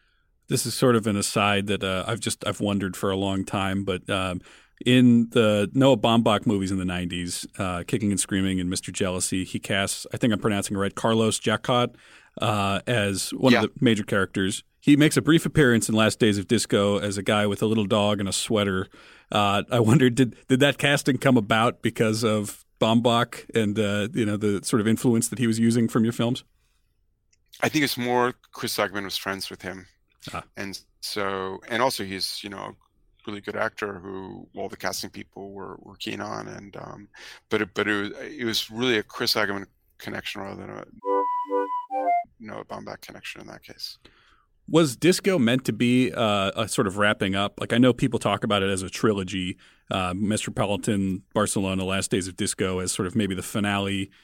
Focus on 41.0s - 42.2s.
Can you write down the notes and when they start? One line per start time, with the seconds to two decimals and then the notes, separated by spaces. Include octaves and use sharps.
41.04 D4 G4 B4 B5
41.47 D4 G4 B4
41.90 D4 G4 C5 G5
42.04 F5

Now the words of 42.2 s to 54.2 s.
Noah Baumbach connection in that case. Was Disco meant to be uh, a sort of wrapping up? Like I know people talk about it as a trilogy, uh, Metropolitan, Barcelona, Last Days of Disco as sort of maybe the finale.